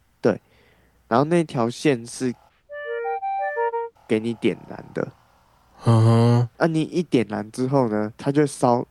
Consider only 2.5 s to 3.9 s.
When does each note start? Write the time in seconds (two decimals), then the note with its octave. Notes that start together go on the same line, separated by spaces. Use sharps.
2.69 D5
2.86 A#4
3.03 G5
3.21 G5
3.38 D5
3.54 A#4
3.72 A#4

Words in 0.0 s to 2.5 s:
对，然后那条线是。